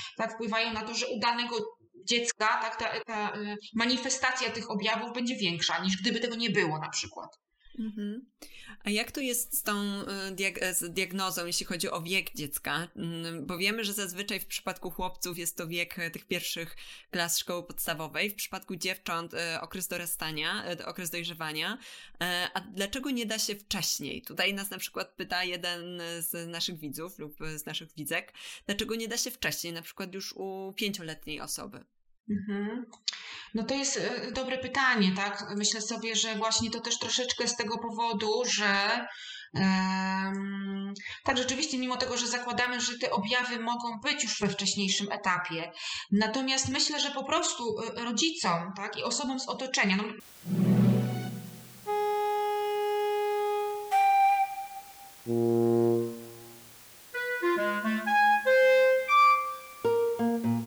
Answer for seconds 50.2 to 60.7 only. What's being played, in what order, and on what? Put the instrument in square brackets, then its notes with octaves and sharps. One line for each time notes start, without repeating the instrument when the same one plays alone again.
[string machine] B2 E3 F#3 G3 A3
F#5
[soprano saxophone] G#4
[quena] G5
[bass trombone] A#2
[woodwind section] B4
F4
G#3
A3
G#5
C5
D6
[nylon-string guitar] A#4
A#3
A#2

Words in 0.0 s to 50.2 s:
tak? Wpływają na to, że u danego dziecka, tak, ta, ta manifestacja tych objawów będzie większa niż gdyby tego nie było na przykład. Mhm. A jak to jest z tą e, diag z diagnozą, jeśli chodzi o wiek dziecka? Mm, bo wiemy, że zazwyczaj w przypadku chłopców jest to wiek e, tych pierwszych klas szkoły podstawowej, w przypadku dziewcząt e, okres dorastania, okres dojrzewania. A dlaczego nie da się wcześniej? Tutaj nas na przykład pyta jeden z naszych widzów lub z naszych widzek, dlaczego nie da się wcześniej, na przykład już u pięcioletniej osoby? Mhm. No to jest e, dobre pytanie, tak? Myślę sobie, że właśnie to też troszeczkę z tego powodu, że tak rzeczywiście, mimo tego, że zakładamy, że te objawy mogą być już we wcześniejszym etapie, natomiast myślę, że po prostu e, rodzicom, tak, i osobom z otoczenia, no